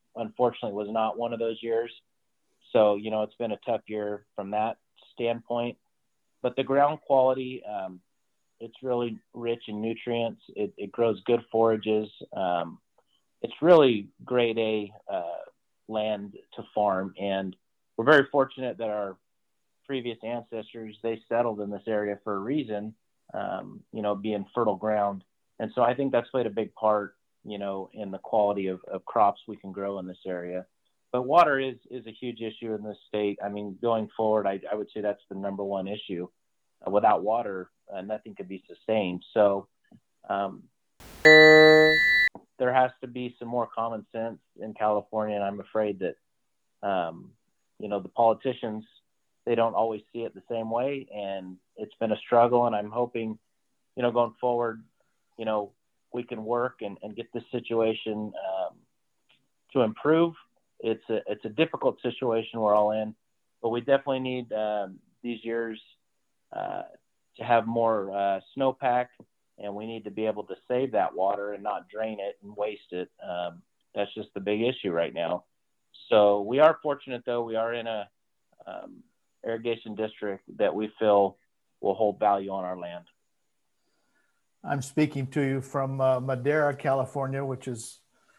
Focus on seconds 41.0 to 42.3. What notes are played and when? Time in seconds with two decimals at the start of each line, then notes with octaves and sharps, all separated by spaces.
41.25 D#3 A6 B6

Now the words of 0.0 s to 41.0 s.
unfortunately, was not one of those years. So, you know, it's been a tough year from that standpoint. But the ground quality, um, it's really rich in nutrients. It, it grows good forages. Um, it's really grade A uh, land to farm, and we're very fortunate that our previous ancestors they settled in this area for a reason. Um, you know, being fertile ground, and so I think that's played a big part. You know, in the quality of, of crops we can grow in this area. But water is is a huge issue in this state. I mean, going forward, I, I would say that's the number one issue. Uh, without water, uh, nothing could be sustained. So um,